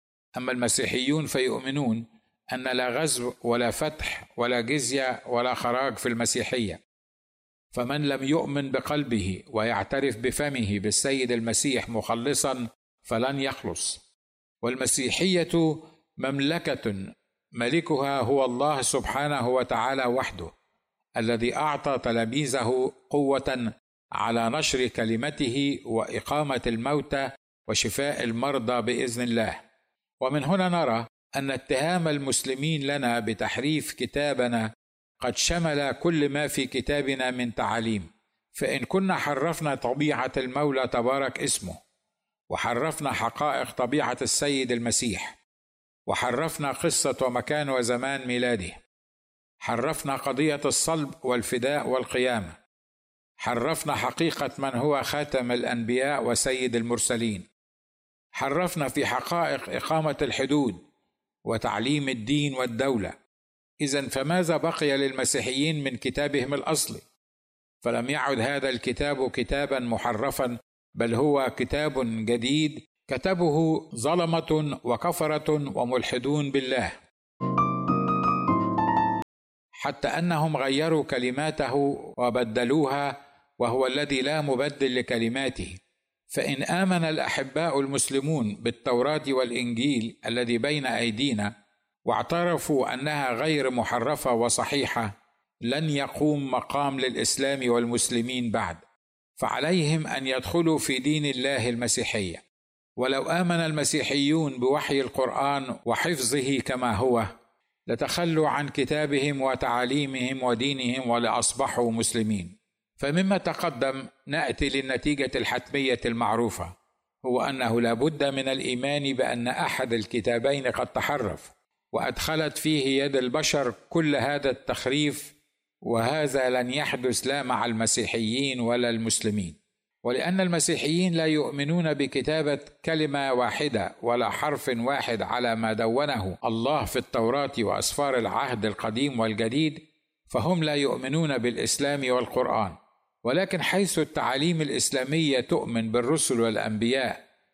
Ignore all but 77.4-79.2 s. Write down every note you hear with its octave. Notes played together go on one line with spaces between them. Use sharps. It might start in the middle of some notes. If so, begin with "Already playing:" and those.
Already playing: C3 F#3 A#3 D#4 C6
D6
C3 F#3 A#3 D#4 D#6
D#6
D#6
D6
A2 F#3 C4 D#4 C6
A5
A#5
A5